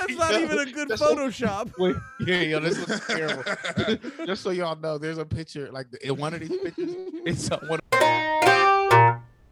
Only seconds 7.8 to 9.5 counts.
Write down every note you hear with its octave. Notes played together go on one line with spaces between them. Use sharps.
C4
A#2 D#4
F4
F3 C4 G4
A#2